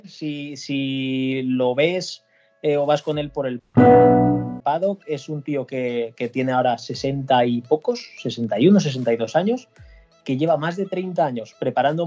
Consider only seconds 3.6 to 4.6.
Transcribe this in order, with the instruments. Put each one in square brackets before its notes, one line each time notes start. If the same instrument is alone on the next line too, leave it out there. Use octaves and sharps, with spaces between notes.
[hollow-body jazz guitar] B1 B3 D4 B4 E5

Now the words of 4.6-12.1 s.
paddock, es un tío que, que tiene ahora 60 y pocos, 61, 62 años, que lleva más de 30 años preparando